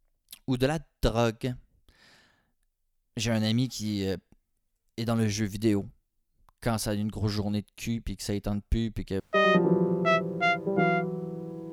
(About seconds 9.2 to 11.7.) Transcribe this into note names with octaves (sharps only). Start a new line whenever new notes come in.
G3 D#5
F#3
F3
E3 F#3
E5
F5
G3
E3 F#3 F5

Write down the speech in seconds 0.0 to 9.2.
ou de la drogue. J'ai un ami qui euh, est dans le jeu vidéo. Quand ça a une grosse journée de cul, puis que ça étend plus, puis que